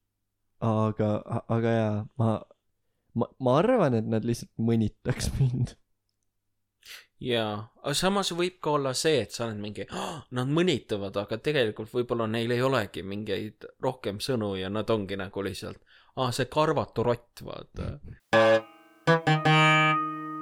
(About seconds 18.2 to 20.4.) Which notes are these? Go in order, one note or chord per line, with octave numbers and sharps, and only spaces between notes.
A2
E3
D#3
D#3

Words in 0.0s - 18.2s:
aga aga jaa ma ma ma arvan et nad lihtsalt mõnitaks mind jaa, aga samas võib ka olla see, et sa oled mingi oh,, nad mõnitavad, aga tegelikult võib-olla neil ei olegi mingeid rohkem sõnu ja nad ongi nagu lihtsalt, aa, see karvatu rott, vaata.